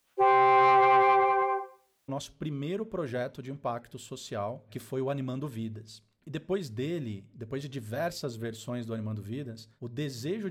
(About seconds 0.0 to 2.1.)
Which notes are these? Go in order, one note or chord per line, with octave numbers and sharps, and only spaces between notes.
G4 C5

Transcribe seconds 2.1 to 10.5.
nosso primeiro projeto de impacto social, que foi o Animando Vidas. E depois dele, depois de diversas versões do Animando Vidas, o desejo